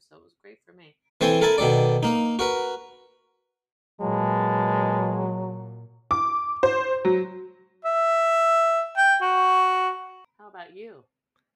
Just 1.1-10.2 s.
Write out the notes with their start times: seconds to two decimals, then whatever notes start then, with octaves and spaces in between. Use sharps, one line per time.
1.21 E3 C4 A4 C5 G#5 C6
1.41 A4 A#4 E5 G#5 A5 B5
1.58 B2 D#3 A4 D5
2.03 A#3 D#4
2.39 F#4 A#4 B4
4.01 A#2 F#3 G#3 B4 A5
6.11 D6
6.63 C5
7.05 F#3
7.85 E5
8.97 G5
9.22 F#4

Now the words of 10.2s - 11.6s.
How about you?